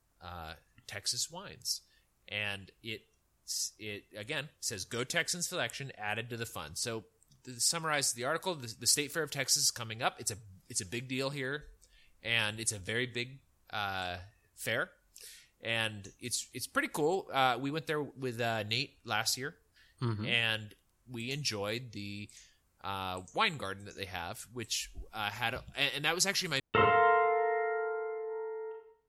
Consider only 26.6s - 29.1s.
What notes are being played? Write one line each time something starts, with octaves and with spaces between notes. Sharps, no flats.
A4 A#4 F5 C6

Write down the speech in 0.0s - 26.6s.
uh, Texas wines, and it it again says "Go Texans" selection added to the fund. So to summarize the article, the, the State Fair of Texas is coming up. It's a it's a big deal here, and it's a very big uh, fair, and it's it's pretty cool. Uh, we went there with uh, Nate last year, and we enjoyed the uh, wine garden that they have, which uh, had, a, and, that was actually my